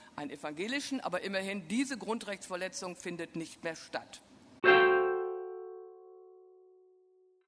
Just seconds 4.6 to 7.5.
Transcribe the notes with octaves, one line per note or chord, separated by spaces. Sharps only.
F#4 A4 C5 D5 F5 G5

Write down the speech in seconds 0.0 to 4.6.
einen evangelischen, aber immerhin diese Grundrechtsverletzung Vergewaltigung findet nicht mehr statt.